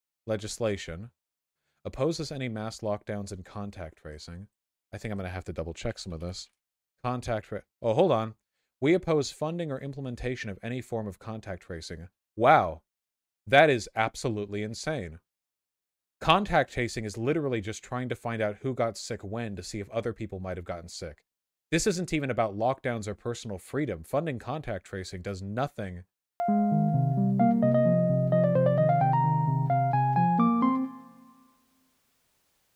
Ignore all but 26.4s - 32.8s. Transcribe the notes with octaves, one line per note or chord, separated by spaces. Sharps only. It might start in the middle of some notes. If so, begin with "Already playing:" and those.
Already playing: F5
G#3
D#3
C3
G3
A#3 F5
C3 D#5
D#5
F3
C3
F3 D#5
D5
C3 C5
D5
D#3 D#5
F5
C3 G5
A#5
D#3
C3
C3 F5
C3 G#5
F3 G#5
A#3 D6
C4 C6